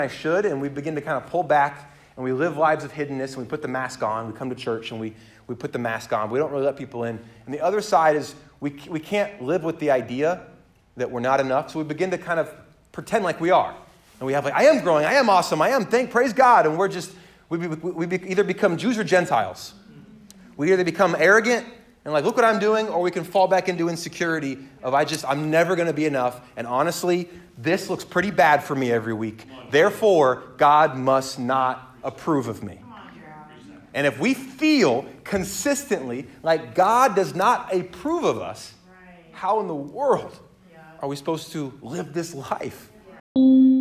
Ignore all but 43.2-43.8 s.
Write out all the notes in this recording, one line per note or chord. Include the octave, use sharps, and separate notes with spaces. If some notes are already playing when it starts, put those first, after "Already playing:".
C4